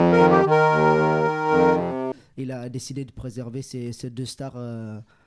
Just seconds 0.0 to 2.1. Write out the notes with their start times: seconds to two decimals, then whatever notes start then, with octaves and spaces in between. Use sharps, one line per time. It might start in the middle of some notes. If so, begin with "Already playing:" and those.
Already playing: F2
0.12 A#4
0.18 D#3
0.31 G4
0.45 D#3
0.51 A#4
0.72 D#2
0.98 D#3
1.24 D#3
1.51 F2
1.76 C3